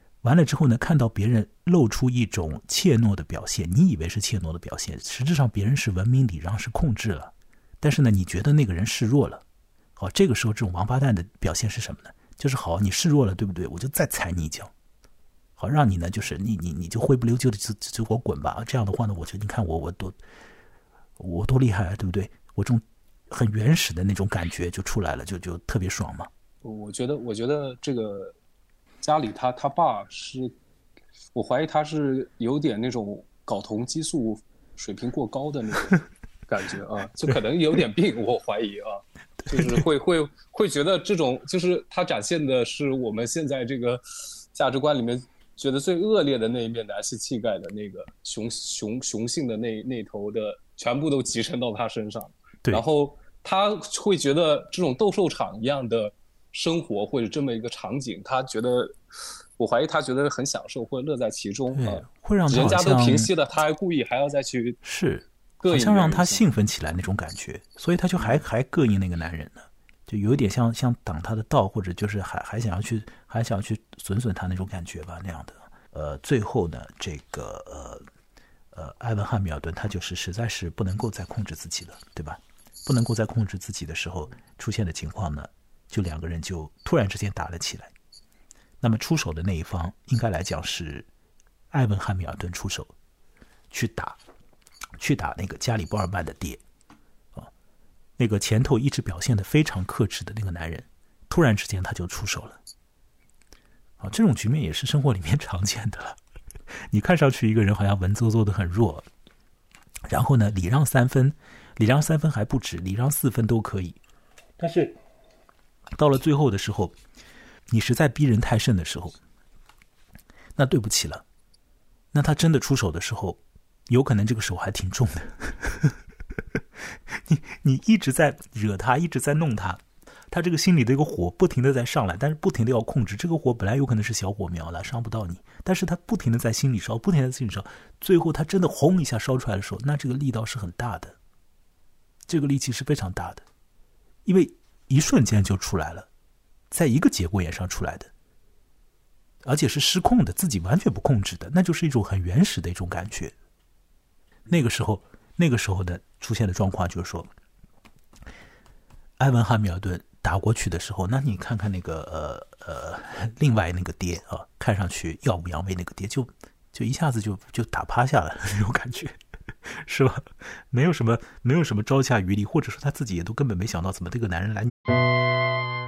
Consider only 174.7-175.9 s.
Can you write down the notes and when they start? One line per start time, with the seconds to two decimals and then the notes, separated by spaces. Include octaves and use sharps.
174.88 B2 E5 C6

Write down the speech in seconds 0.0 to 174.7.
完了之后呢，看到别人露出一种怯懦的表现，你以为是怯懦的表现，实质上别人是文明礼让，是控制了。但是呢，你觉得那个人示弱了。好，这个时候这种王八蛋的表现是什么呢？就是好，你示弱了，对不对？我就再踩你一脚，好让你呢，就是你你你就灰不溜秋的就就给我滚吧。这样的话呢，我就你看我我多我多厉害啊，对不对？我这种很原始的那种感觉就出来了，就就特别爽嘛。我觉得，我觉得这个。家里他他爸是，我怀疑他是有点那种睾酮激素水平过高的那种感觉啊， 就可能有点病，我怀疑啊，就是会会会觉得这种就是他展现的是我们现在这个价值观里面觉得最恶劣的那一面男性气概的那个雄雄雄性的那那头的全部都集成到他身上，然后他会觉得这种斗兽场一样的。生活或者这么一个场景，他觉得，我怀疑他觉得很享受或者乐在其中啊，会让人家都平息了，他还故意还要再去是，好像让他兴奋起来那种感觉，所以他就还还膈应那个男人呢，就有点像像挡他的道，或者就是还还想要去还想要去损损他那种感觉吧那样的。呃，最后呢，这个呃呃，埃文汉密尔顿他就是实在是不能够再控制自己了，对吧？不能够再控制自己的时候出现的情况呢？就两个人就突然之间打了起来，那么出手的那一方应该来讲是埃文·汉密尔顿出手去打，去打那个加里·波尔曼的爹啊。那个前头一直表现的非常克制的那个男人，突然之间他就出手了。啊，这种局面也是生活里面 常见的了。你看上去一个人好像文绉绉的很弱，然后呢，礼让三分，礼让三分还不止，礼让四分都可以。但是到了最后的时候，你实在逼人太甚的时候，那对不起了。那他真的出手的时候，有可能这个手还挺重的。你你一直在惹他，一直在弄他。他这个心里的一个火不停的在上来，但是不停的要控制这个火，本来有可能是小火苗了，伤不到你，但是他不停的在心里烧，不停的在心里烧，最后他真的轰一下烧出来的时候，那这个力道是很大的，这个力气是非常大的，因为一瞬间就出来了，在一个节骨眼上出来的，而且是失控的，自己完全不控制的，那就是一种很原始的一种感觉。那个时候，那个时候的出现的状况就是说，埃文·汉密尔顿。打过去的时候，那你看看那个呃呃，另外那个爹啊，看上去耀武扬威那个爹，就就一下子就就打趴下了那种感觉，是吧？没有什么没有什么招架余力，或者说他自己也都根本没想到怎么这个男人